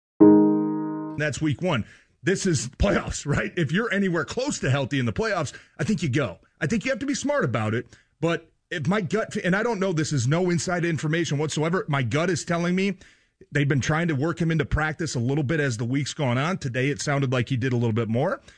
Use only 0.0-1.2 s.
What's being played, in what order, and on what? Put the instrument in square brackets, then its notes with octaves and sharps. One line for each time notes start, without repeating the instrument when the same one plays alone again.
[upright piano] D#3 G#3 D#4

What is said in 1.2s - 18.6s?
That's week one this is playoffs, right? If you're anywhere close to healthy in the playoffs, I think you go. I think you have to be smart about it. But if my gut, and I don't know, this is no inside information whatsoever. My gut is telling me they've been trying to work him into practice a little bit as the week's gone on. Today, it sounded like he did a little bit more.